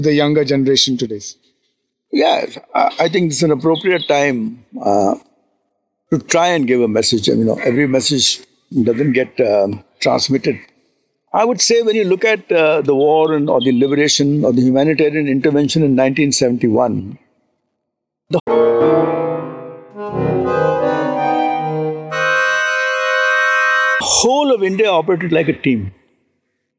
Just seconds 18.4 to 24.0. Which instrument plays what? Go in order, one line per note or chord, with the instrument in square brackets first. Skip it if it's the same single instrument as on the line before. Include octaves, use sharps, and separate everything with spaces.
[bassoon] A#2 [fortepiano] A#3 A#4 D#5 [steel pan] A4 C#6
[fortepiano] C3 D#3 [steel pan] E4 E5 D6
[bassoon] E3
[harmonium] G#3
F2 B2 D#3 F#3
D#3 G#4 B4 C5
D3 C4 D#4 B4 C#5 D5
B3 D#4 G5
D#3
[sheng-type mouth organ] C5 D#5 C#6 D#6 E6 F#6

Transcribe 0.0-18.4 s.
the younger generation today? Yeah, I think it's an appropriate time uh, to try and give a message. You know, every message doesn't get um, transmitted. I would say when you look at uh, the war and, or the liberation or the humanitarian intervention in 1971, the